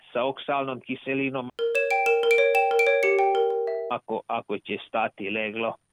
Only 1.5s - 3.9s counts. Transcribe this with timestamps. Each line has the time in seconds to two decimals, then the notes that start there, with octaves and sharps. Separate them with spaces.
1.59 A#4
1.75 C#5 E7
1.91 G5 D7
2.06 A#4 E7
2.23 A#4
2.31 D7
2.38 C#5
2.55 G5 E7
2.71 A#4
2.79 D7
2.87 C#5
3.03 G4 C#7
3.19 G5
3.35 A#4
3.50 A#4
3.67 E5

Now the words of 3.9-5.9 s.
ako, ako će stati leglo,